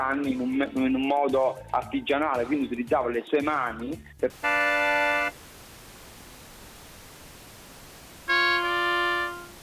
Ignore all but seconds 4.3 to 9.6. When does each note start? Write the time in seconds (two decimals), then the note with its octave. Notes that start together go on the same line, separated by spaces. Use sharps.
4.44 D4 B4 D5 F5 A5
8.29 F4 C#5
8.64 D5